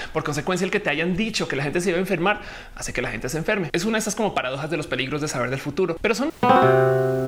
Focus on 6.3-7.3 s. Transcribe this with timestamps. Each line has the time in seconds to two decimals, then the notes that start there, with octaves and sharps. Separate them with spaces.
6.43 B3
6.49 C4
6.56 F#4
6.62 C3